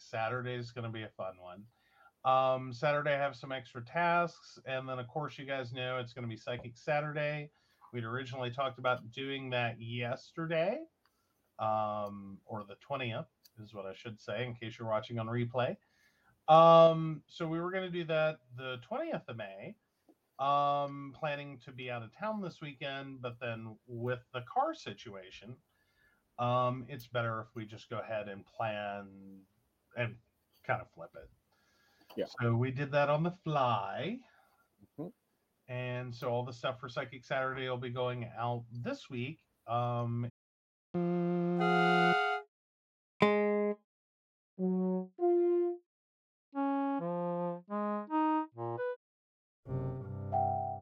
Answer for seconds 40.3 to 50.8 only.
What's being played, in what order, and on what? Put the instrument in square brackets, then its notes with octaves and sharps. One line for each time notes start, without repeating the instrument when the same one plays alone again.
[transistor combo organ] F3
[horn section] G#4 F5 F#5
[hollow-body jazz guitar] G#3
[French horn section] F#3
F4
[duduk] C#4
F3
G#3
D#4
A#2
B4
[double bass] F#1 C3
G2 C3
[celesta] E5 F#5 G5